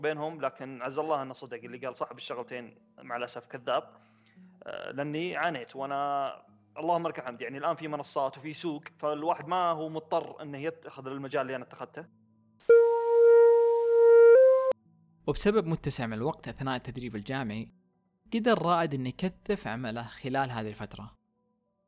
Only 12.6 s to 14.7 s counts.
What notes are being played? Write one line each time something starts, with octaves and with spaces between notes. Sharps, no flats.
A#4
C5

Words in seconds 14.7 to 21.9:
وبسبب متسع من الوقت أثناء التدريب الجامعي قدر رائد إنه يكثف عمله خلال هذه الفترة.